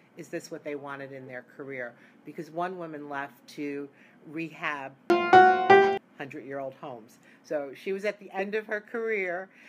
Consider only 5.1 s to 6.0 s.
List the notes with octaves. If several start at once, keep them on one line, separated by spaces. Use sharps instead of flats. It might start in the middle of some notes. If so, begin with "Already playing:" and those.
Already playing: F4
F#4
G4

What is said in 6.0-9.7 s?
100 year old homes. So she was at the end of her career